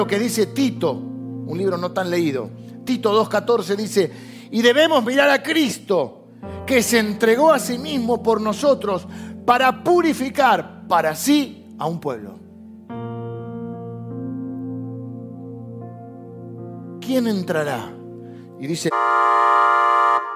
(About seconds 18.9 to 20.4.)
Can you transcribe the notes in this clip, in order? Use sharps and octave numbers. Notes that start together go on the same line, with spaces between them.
F4 G#4 A#4 D5